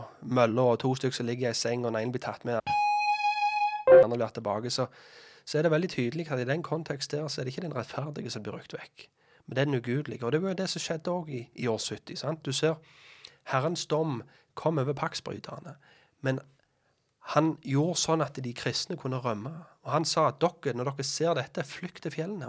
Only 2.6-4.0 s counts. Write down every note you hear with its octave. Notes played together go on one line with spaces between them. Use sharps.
G#5
F#4 C5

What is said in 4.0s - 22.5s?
andre blir tilbake, så, så er det veldig tydelig at i den kontekst der så er det ikke den rettferdige som blir rykt vekk, men det er den ugudelige. Og det var jo det som skjedde òg i, i år 70. sant? Du ser Herrens dom kom over paksbryterne. Men han gjorde sånn at de kristne kunne rømme. Og han sa at dere, når dere ser dette, flykt til fjellene.